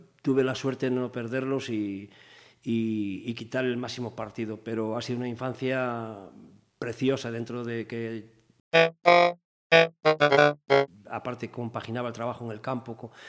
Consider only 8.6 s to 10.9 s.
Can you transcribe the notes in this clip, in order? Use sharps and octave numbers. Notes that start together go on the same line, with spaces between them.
E3
F3
E3
D#3
D3
C#3
D3
C#3